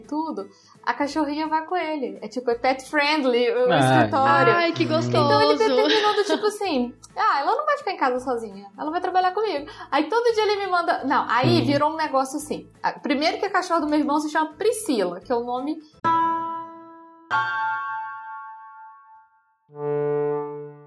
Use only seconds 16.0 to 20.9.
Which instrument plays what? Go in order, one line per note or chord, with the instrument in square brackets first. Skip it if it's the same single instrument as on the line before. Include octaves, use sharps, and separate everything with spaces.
[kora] E4
[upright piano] A5 C#6 F6 G6
[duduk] D3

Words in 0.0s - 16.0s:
e tudo, a cachorrinha vai com ele. É tipo, é pet friendly o ai, escritório. Ai, que gostoso. Então ele determinou do tipo assim: ah, ela não vai ficar em casa sozinha, ela vai trabalhar comigo. Aí todo dia ele me manda. Não, aí hum. virou um negócio assim. Primeiro que a cachorra do meu irmão se chama Priscila, que é o nome